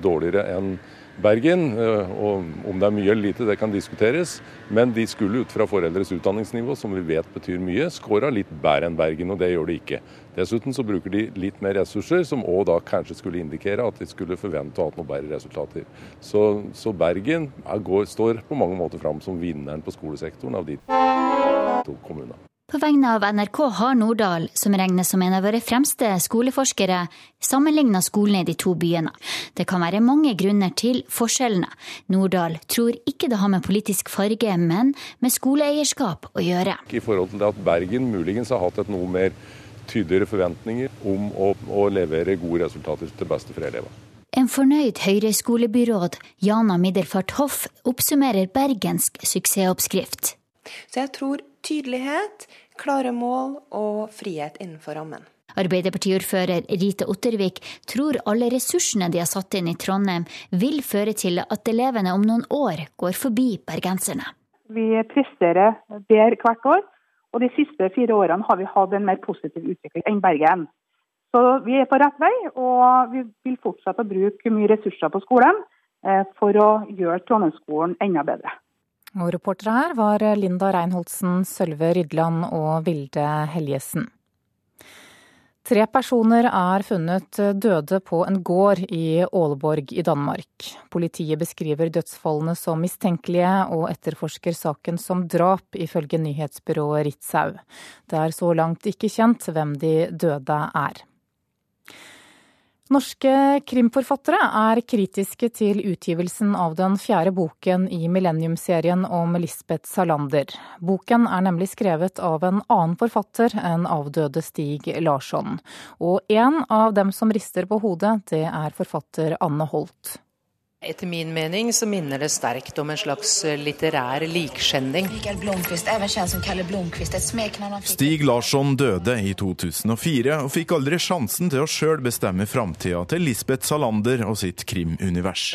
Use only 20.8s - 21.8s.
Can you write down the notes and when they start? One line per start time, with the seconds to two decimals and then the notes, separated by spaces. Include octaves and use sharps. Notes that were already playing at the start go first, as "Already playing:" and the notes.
20.89 C4 A4
21.15 E4
21.28 C#4
21.41 G#3
21.66 B3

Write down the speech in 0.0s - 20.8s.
dårligere enn. Eh, og Om det er mye eller lite, det kan diskuteres. Men de skulle ut fra foreldres utdanningsnivå, som vi vet betyr mye, skåra litt bedre enn Bergen, og det gjør de ikke. Dessuten så bruker de litt mer ressurser, som òg da kanskje skulle indikere at de skulle forvente å ha noe bedre resultater. Så, så Bergen går, står på mange måter fram som vinneren på skolesektoren av de